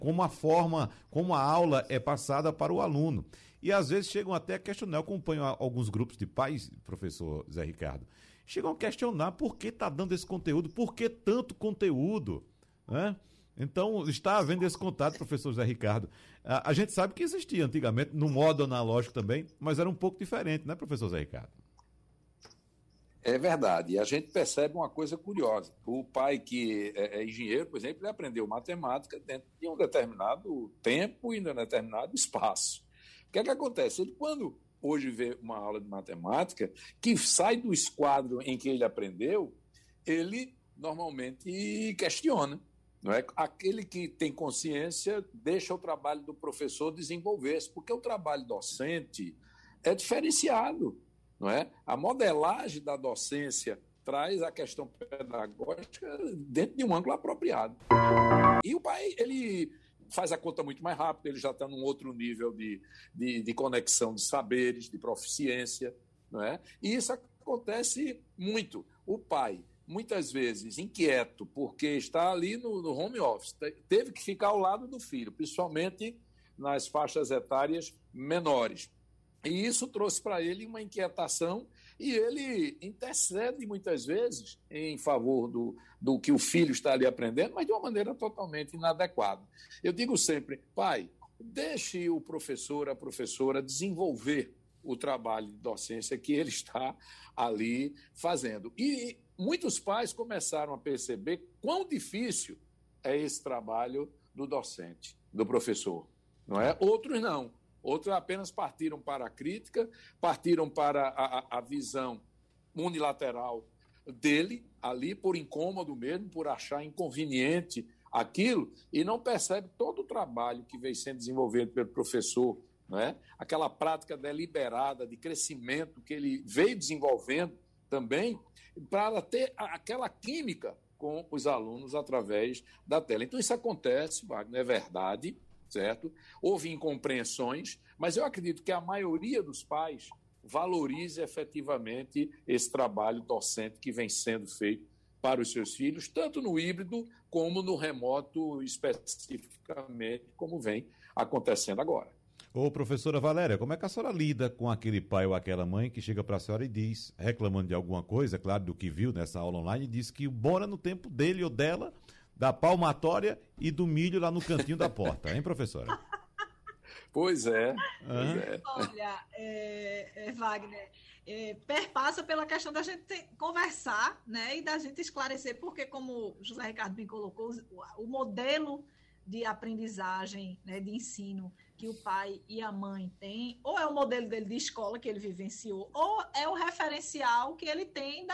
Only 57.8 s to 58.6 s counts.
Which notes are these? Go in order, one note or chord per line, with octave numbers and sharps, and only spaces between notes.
A#2 B5
A#2
B5
A#1
C#6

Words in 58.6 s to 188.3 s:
E o pai, ele faz a conta muito mais rápido, ele já está num outro nível de, de, de, conexão de saberes, de proficiência, não é? E isso acontece muito. O pai, muitas vezes inquieto, porque está ali no, no home office, teve que ficar ao lado do filho, principalmente nas faixas etárias menores. E isso trouxe para ele uma inquietação e ele intercede muitas vezes em favor do, do que o filho está ali aprendendo, mas de uma maneira totalmente inadequada. Eu digo sempre, pai, deixe o professor, a professora desenvolver o trabalho de docência que ele está ali fazendo. E muitos pais começaram a perceber quão difícil é esse trabalho do docente, do professor, não é? Outros não. Outros apenas partiram para a crítica, partiram para a, a visão unilateral dele, ali, por incômodo mesmo, por achar inconveniente aquilo, e não percebe todo o trabalho que vem sendo desenvolvido pelo professor não é? aquela prática deliberada de crescimento que ele veio desenvolvendo também, para ter aquela química com os alunos através da tela. Então, isso acontece, Wagner, é verdade, certo? Houve incompreensões, mas eu acredito que a maioria dos pais valorize efetivamente esse trabalho docente que vem sendo feito para os seus filhos, tanto no híbrido como no remoto, especificamente, como vem acontecendo agora. Ô, professora Valéria, como é que a senhora lida com aquele pai ou aquela mãe que chega para a senhora e diz, reclamando de alguma coisa, claro, do que viu nessa aula online, e diz que bora no tempo dele ou dela, da palmatória e do milho lá no cantinho da porta, hein, professora? Pois é. Pois é. Olha, é, é, Wagner, é, perpassa pela questão da gente ter, conversar né, e da gente esclarecer, porque, como o José Ricardo bem colocou, o, o modelo de aprendizagem, né, de ensino que o pai e a mãe têm, ou é o modelo dele de escola que ele vivenciou, ou é o referencial que ele tem da